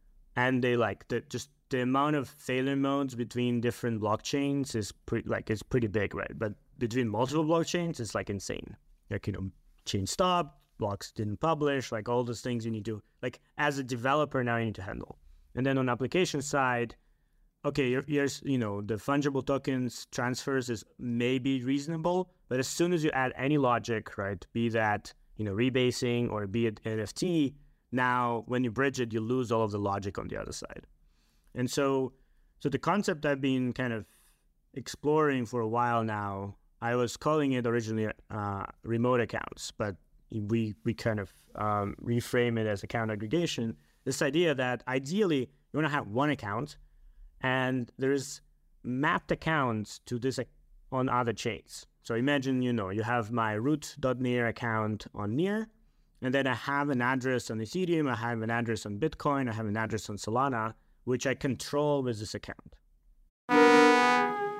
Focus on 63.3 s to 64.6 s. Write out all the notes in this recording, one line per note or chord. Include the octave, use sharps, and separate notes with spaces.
B3 D4 A#4
G#4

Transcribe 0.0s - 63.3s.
and they like the just the amount of failure modes between different blockchains is pretty like it's pretty big, right? But between multiple blockchains, it's like insane. Like you know, chain stop, blocks didn't publish, like all those things you need to like as a developer now you need to handle. And then on application side, okay, here's you know the fungible tokens transfers is maybe reasonable, but as soon as you add any logic, right, be that you know rebasing or be it NFT, now when you bridge it, you lose all of the logic on the other side. And so, so the concept I've been kind of exploring for a while now, I was calling it originally uh, remote accounts, but we we kind of um, reframe it as account aggregation. This idea that ideally you want to have one account and there's mapped accounts to this on other chains. So imagine, you know, you have my root.near account on Near, and then I have an address on Ethereum, I have an address on Bitcoin, I have an address on Solana, which I control with this account.